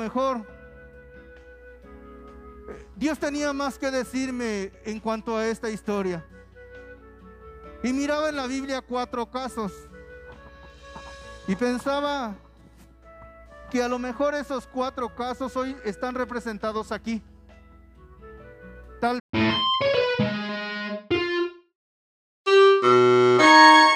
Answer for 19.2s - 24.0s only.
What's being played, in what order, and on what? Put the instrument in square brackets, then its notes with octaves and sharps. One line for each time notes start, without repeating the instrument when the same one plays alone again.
[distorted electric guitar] A2
C6
C#5
B4
G#3
F4
[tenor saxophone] G4
B2
[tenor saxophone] D#4 [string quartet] A#5 C#6 G#6